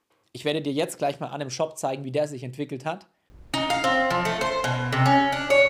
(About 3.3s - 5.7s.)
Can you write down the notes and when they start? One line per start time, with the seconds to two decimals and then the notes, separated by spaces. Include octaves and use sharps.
3.54 D#4
3.70 F5
3.84 C4
4.10 F3
4.25 A3
4.41 C5
4.64 B2
4.93 C3
5.06 C#4
5.32 D4
5.50 C#5